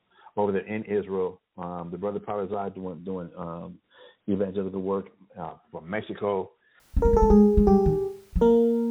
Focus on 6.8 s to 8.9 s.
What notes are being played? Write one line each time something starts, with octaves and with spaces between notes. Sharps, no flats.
C4
B3 A#4
A#3
A4
A3
G#3 G#4
G#3
G3 G4
D#3
F#3
A#3 A#4